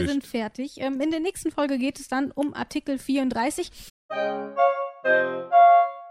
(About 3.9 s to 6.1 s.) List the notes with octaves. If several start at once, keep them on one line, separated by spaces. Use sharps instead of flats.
C#3 G#3 C#4 D#5 G5
C#5 F5
C3 F3 C4 C5 D#5
C#5 F5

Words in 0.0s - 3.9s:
Wir sind fertig. Ähm, in der nächsten Folge geht es dann um Artikel 34